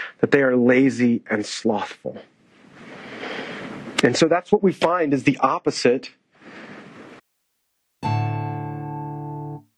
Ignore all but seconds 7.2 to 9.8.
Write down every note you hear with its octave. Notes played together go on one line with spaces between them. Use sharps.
D2 A2 D3 A5